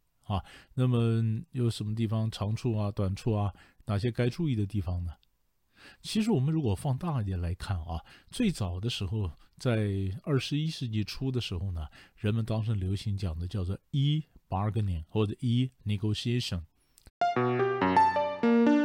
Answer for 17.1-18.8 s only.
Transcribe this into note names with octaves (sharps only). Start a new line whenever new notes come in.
F5
B2
G4
F#2
A5
D5
A#3
D4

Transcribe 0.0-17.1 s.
啊，那么有什么地方长处啊、短处啊？哪些该注意的地方呢？其实我们如果放大一点来看啊，最早的时候，在二十一世纪初的时候呢，人们当时流行讲的叫做 e-bargaining 或者 e-negotiation，